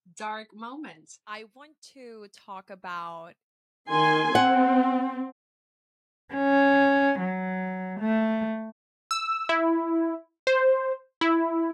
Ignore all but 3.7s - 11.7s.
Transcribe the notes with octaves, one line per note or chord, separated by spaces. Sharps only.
D#3 G#5 C6
C4 F#5
C#4
F#3
A3
E6
E4
C5
E4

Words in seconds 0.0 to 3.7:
dark moment. I want to talk about